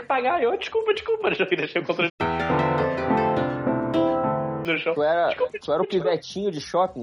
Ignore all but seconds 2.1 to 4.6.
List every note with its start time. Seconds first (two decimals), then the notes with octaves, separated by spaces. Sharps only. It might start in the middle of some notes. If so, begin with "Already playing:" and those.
2.20 E2 E5 G5
2.39 D5 F5
2.49 D3 F3 B3
2.59 C5 E5
2.78 F2 A4 C5
2.97 G4 B4
3.07 D3 F3 A3
3.17 A4 C5
3.36 C2 D4 F4
3.65 B2 A3 C4 E4
3.94 E2 C4 E4
4.23 D3 A3